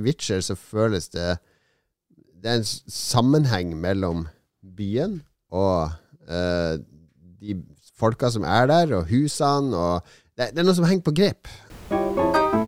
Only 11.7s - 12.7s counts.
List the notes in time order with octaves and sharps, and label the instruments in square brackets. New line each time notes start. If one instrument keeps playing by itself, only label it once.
[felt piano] G3 E4 F4 [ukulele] G4 C#5 D#5
[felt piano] F2 A5 [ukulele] E4 G#4 C#5
[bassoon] D#4 [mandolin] G4 D#6 G6 [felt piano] A#5
[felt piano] A2 A3 [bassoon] E4 [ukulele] A4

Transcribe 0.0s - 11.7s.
Witcher så føles det Det er en sammenheng mellom byen og uh, de folka som er der, og husene, og det, det er noe som henger på grep,